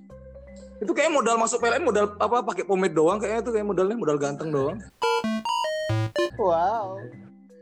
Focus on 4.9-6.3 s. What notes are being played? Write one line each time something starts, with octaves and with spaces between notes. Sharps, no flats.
A#4 A5 B5
A3
A#5 B5
D#5
A2
F4 D5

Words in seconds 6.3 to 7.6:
Wow.